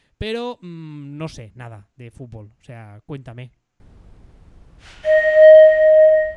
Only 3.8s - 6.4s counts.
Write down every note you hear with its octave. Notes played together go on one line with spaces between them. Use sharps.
D#5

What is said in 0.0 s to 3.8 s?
Pero mm, no sé nada de fútbol. O sea, cuéntame.